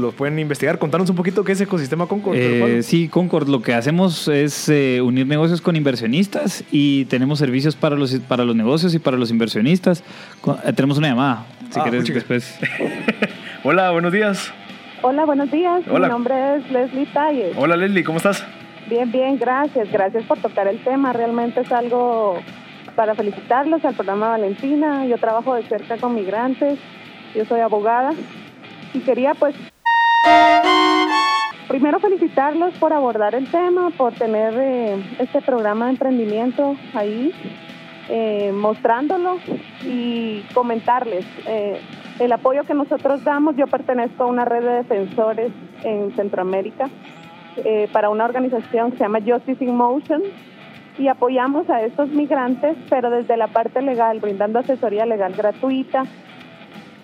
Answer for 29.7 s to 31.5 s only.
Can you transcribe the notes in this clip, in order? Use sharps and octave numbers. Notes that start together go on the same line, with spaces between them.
A#5
D#4 F5
D#4 F#4 C6
A5 C#6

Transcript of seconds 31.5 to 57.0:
primero felicitarlos por abordar el tema, por tener eh, este programa de emprendimiento ahí, eh, mostrándolo y comentarles eh, el apoyo que nosotros damos. Yo pertenezco a una red de defensores en Centroamérica para una organización que se llama Justice in Motion y apoyamos a estos migrantes, pero desde la parte legal, brindando asesoría legal gratuita